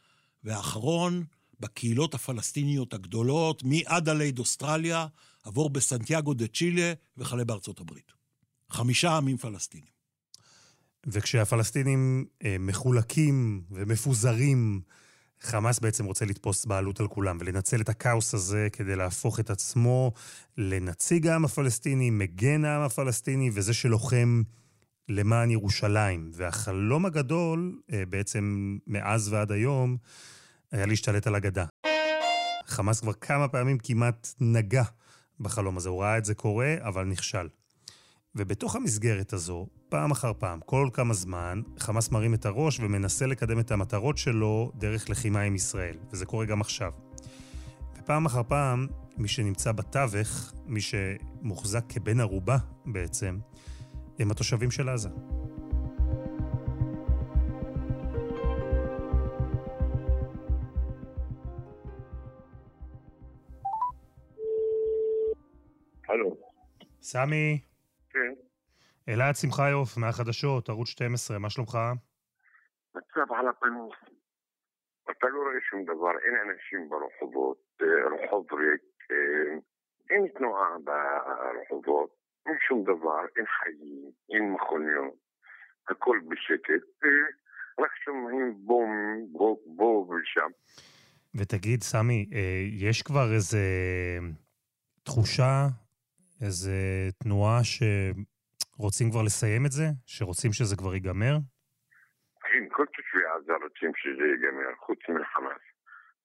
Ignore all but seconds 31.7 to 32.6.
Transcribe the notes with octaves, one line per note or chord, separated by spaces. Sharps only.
D#4
F5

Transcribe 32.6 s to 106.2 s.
חמאס כבר כמה פעמים כמעט נגע בחלום הזה. הוא ראה את זה קורה, אבל נכשל. ובתוך המסגרת הזו, פעם אחר פעם, כל כמה זמן, חמאס מרים את הראש ומנסה לקדם את המטרות שלו דרך לחימה עם ישראל, וזה קורה גם עכשיו. ופעם אחר פעם, מי שנמצא בתווך, מי שמוחזק כבן ערובה בעצם, הם התושבים של עזה. הלו. סמי. כן. אלעד שמחיוף מהחדשות, ערוץ 12, מה שלומך? מצב על הפנים. אתה לא רואה שום דבר, אין אנשים ברחובות, אה, רחוב ריק, אה, אין תנועה ברחובות, אין שום דבר, אין חיים, אין מכוניות, הכל בשקט, אה, רק שומעים בום, בו ושם. ותגיד, סמי, יש כבר איזה תחושה איזה תנועה שרוצים כבר לסיים את זה? שרוצים שזה כבר ייגמר? כן, כל תושבי עזה רוצים שזה ייגמר, חוץ מחמאס.